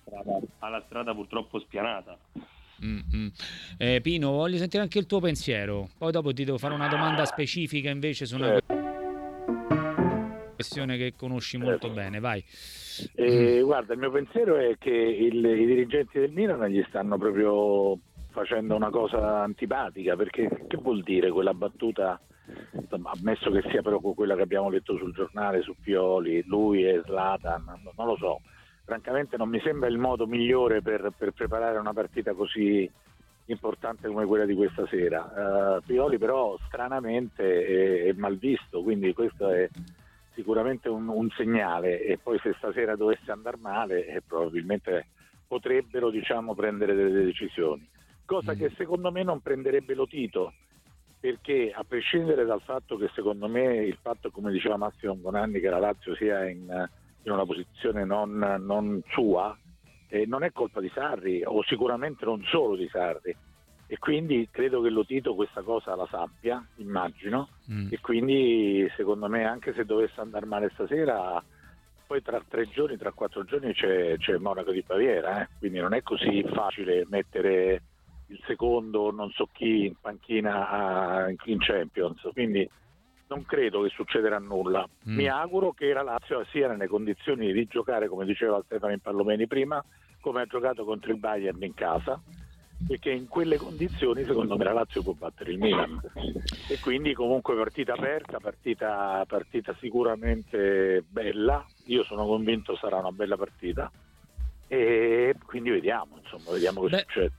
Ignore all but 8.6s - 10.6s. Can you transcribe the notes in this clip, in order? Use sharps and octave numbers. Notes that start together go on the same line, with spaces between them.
D4 F#4
A#3 F4
D#3 D#5 C#6
F2 C3 F3 F#3
A3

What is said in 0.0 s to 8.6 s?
strada, ha la strada purtroppo spianata. Mm-hmm. Eh, Pino, voglio sentire anche il tuo pensiero. Poi dopo ti devo fare una domanda specifica invece su una certo.